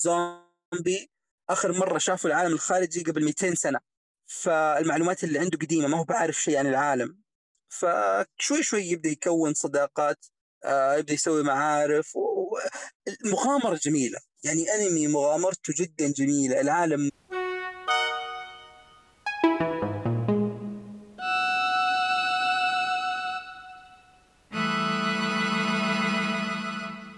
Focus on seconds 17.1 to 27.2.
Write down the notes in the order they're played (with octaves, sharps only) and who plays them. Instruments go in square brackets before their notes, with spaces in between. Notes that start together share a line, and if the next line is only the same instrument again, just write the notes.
[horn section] F#4
A#4 D#5 F#5
[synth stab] G#5
E4
E3
G#2
A#2
G#3
[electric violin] F#5 E6
[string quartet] E3 G3 A3 E5 D#6 F#6